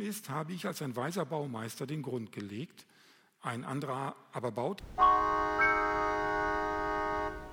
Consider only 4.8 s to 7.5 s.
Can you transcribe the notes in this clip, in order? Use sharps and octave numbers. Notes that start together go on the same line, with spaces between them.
D#4 F#4 G#4 F#5 C6 C#6
E6 G6 C#7